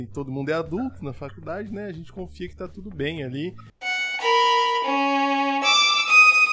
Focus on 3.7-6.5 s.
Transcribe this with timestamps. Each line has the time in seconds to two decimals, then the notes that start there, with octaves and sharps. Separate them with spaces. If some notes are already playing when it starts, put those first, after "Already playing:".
3.83 F#5
4.21 A#4 B5
4.84 C#4
5.63 D6 E6
6.08 D#6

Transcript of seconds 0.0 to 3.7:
E todo mundo é adulto na faculdade, né? A gente confia que tá tudo bem ali.